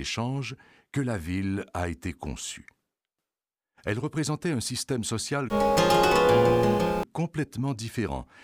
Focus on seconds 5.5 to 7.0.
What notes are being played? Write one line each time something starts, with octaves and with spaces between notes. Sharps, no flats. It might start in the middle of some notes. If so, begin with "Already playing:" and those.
Already playing: G#3 A#4 C#5
C#4
F3 F4 G#4
G#3 F4 G#4
F#4
B3 F4
A#2
F3
G#3
F3